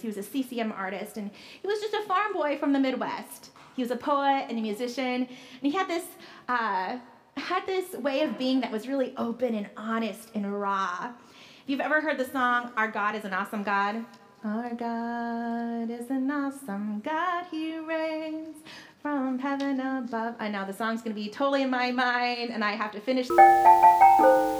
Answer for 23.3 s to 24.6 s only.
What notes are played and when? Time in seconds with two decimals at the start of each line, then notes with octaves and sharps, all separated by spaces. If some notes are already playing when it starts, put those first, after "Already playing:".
Already playing: F4 A#4
23.38 D#5 G5
23.65 F5 A5
23.83 F5 A5
24.01 G5 A#5
24.19 D#4 A4 C5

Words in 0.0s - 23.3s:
He was a CCM artist, and he was just a farm boy from the Midwest. He was a poet and a musician, and he had this uh, had this way of being that was really open and honest and raw. If you've ever heard the song "Our God is an Awesome God," Our God is an awesome God, He reigns from heaven above. I know the song's gonna be totally in my mind, and I have to finish